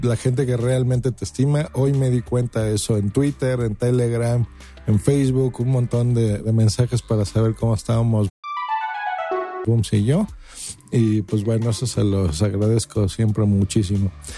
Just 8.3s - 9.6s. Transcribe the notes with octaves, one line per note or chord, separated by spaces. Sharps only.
D6
B5
A5
F#5
G#5
F#5
E5
F#4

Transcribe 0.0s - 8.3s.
la gente que realmente te estima. Hoy me di cuenta de eso en Twitter, en Telegram, en Facebook, un montón de, mensajes para saber cómo estábamos